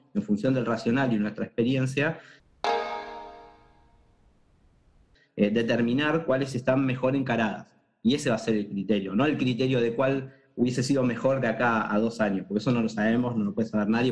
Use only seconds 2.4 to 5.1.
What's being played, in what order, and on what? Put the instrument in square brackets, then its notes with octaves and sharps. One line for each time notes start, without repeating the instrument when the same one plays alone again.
[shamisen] G#3 A#3 D#4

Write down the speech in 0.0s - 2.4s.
en función del racional y nuestra experiencia,